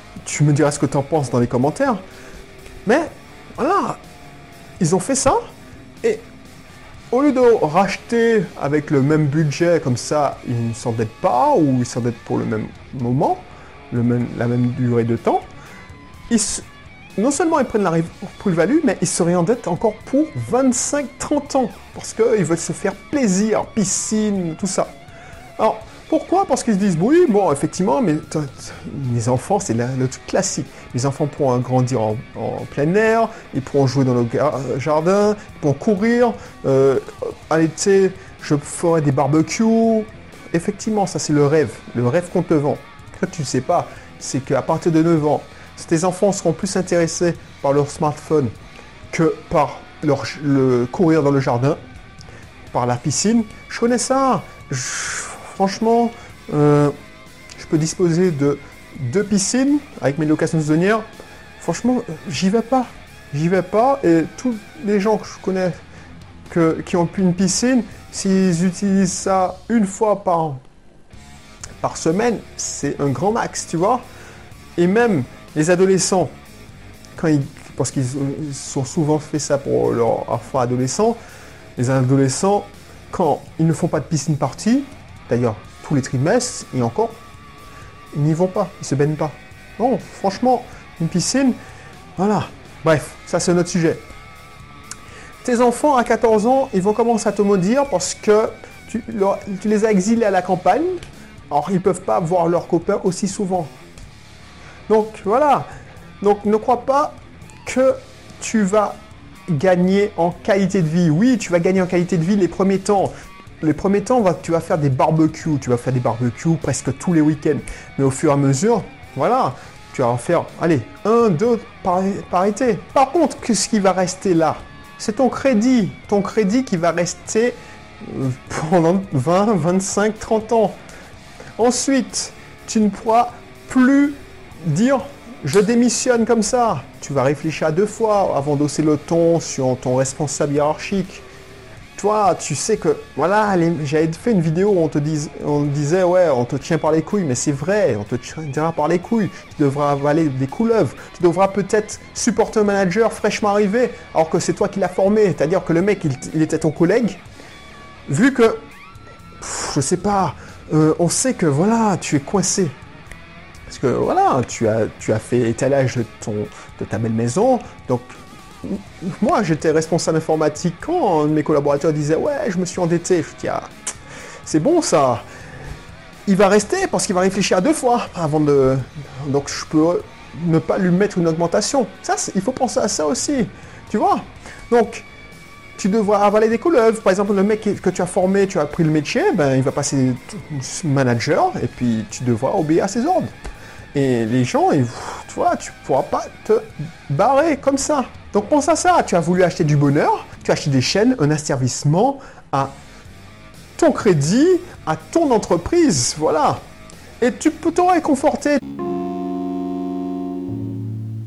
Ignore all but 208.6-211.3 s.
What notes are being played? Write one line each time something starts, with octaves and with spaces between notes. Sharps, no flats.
C#2
F#2 F4
A2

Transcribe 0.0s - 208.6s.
tu me diras ce que tu en penses dans les commentaires. Mais voilà, ils ont fait ça et au lieu de racheter avec le même budget, comme ça, ils ne s'endettent pas ou ils s'endettent pour le même moment, la même durée de temps, non seulement ils prennent la plus-value, mais ils se réendettent encore pour 25-30 ans, parce qu'ils veulent se faire plaisir, piscine, tout ça. Pourquoi? Parce qu'ils se disent, oui, bon, effectivement, mais mes enfants, c'est le, truc classique. Les enfants pourront grandir en, plein air, ils pourront jouer dans le jardin, ils pourront courir. Euh, l'été, je ferai des barbecues. Effectivement, ça c'est le rêve, le rêve qu'on te vend. Que tu ne sais pas, c'est qu'à partir de 9 ans, tes enfants seront plus intéressés par leur smartphone que par leur, le courir dans le jardin, par la piscine. Je connais ça. Franchement, euh, je peux disposer de deux piscines avec mes locations saisonnières. Franchement, j'y vais pas. J'y vais pas. Et tous les gens que je connais qui ont une piscine, s'ils utilisent ça une fois par, par semaine, c'est un grand max, tu vois. Et même les adolescents, parce qu'ils sont souvent fait ça pour leurs enfants adolescents, les adolescents, quand ils ne font pas de piscine partie, D'ailleurs, tous les trimestres, et encore, ils n'y vont pas, ils se baignent pas. Non, franchement, une piscine, voilà. Bref, ça c'est notre sujet. Tes enfants à 14 ans, ils vont commencer à te maudire parce que tu, les as exilés à la campagne. Alors, ils ne peuvent pas voir leurs copains aussi souvent. Donc, voilà. Donc, ne crois pas que tu vas gagner en qualité de vie. Oui, tu vas gagner en qualité de vie les premiers temps. Les premiers temps, tu vas faire des barbecues. Tu vas faire des barbecues presque tous les week-ends. Mais au fur et à mesure, voilà, tu vas en faire, allez, un, deux par, par été. Par contre, qu'est-ce qui va rester là? C'est ton crédit. Ton crédit qui va rester euh, pendant 20, 25, 30 ans. Ensuite, tu ne pourras plus dire je démissionne comme ça. Tu vas réfléchir à deux fois avant d'osser le ton sur ton responsable hiérarchique. Toi, tu sais que, voilà, j'avais fait une vidéo où on te, on disait, ouais, on te tient par les couilles, mais c'est vrai, on te tiendra par les couilles. Tu devras avaler des couleuvres. Tu devras peut-être supporter un manager fraîchement arrivé, alors que c'est toi qui l'as formé. C'est-à-dire que le mec, il, était ton collègue. Vu que, je sais pas, euh, on sait que, voilà, tu es coincé parce que voilà, tu as, tu as fait étalage de, ton, de ta belle maison. Donc, moi, j'étais responsable informatique quand mes collaborateurs disaient Ouais, je me suis endetté. Je dis Ah, c'est bon ça. Il va rester parce qu'il va réfléchir à deux fois avant de. Donc, je peux ne pas lui mettre une augmentation. Ça, il faut penser à ça aussi. Tu vois Donc, tu devras avaler des couleuvres. Par exemple, le mec que tu as formé, tu as appris le métier, ben, il va passer manager et puis tu devras obéir à ses ordres. Et les gens, tu vois, tu pourras pas te barrer comme ça. Donc pense à ça. Tu as voulu acheter du bonheur, tu acheté des chaînes, un asservissement à ton crédit, à ton entreprise. Voilà. Et tu peux te réconforter.